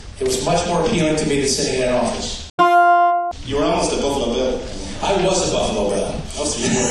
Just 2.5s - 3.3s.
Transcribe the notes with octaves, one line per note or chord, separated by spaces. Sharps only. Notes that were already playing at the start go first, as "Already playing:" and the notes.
F4